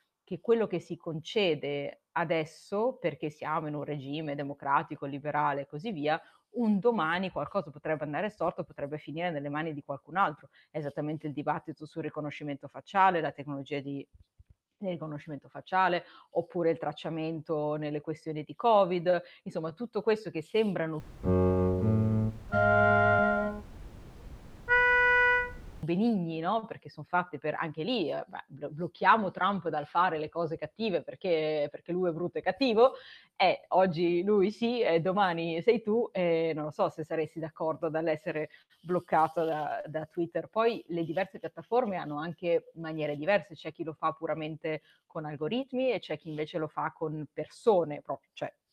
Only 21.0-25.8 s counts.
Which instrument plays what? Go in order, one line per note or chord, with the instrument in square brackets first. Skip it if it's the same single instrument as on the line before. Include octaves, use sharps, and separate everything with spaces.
[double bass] F#2
A2
[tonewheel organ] G#2 [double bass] G#3 [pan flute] D#5 [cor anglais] F5
[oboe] B4